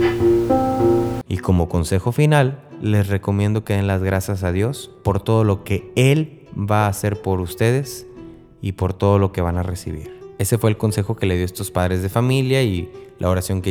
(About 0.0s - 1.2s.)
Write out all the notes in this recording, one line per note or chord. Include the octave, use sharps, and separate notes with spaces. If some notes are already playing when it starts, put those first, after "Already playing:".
Already playing: A#2
A#2
C4
A#2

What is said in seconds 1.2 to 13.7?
Y como consejo final, les recomiendo que den las gracias a Dios por todo lo que Él va a hacer por ustedes y por todo lo que van a recibir. Ese fue el consejo que le dio estos padres de familia y la oración que